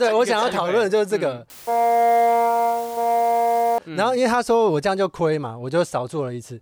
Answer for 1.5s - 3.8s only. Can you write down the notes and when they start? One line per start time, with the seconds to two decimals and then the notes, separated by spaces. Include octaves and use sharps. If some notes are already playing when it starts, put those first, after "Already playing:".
1.68 A#3
2.97 A#3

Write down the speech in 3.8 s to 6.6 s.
然后因为他说我这样就亏嘛，我就少做了一次。